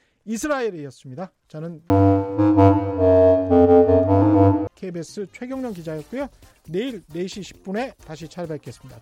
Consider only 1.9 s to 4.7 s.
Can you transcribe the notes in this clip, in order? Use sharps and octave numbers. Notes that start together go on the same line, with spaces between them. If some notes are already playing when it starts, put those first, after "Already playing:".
Already playing: G2
G#2
G2
F#2
F2
F2
F#2
G2
G#2
G2